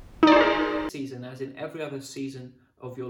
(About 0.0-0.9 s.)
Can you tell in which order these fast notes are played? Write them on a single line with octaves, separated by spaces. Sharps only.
D#4 D5 C5 G#4 A#4